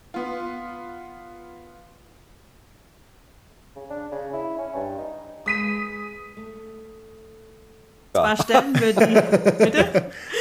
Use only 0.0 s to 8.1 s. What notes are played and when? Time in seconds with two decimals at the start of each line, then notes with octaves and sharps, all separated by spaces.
0.14 B3 F4
3.76 C#3
3.90 D4
4.12 C#3
4.33 E4
4.58 C#4
4.75 G2
4.98 D#4
5.46 G#3 B4 D#6 B6 D#7
6.37 A3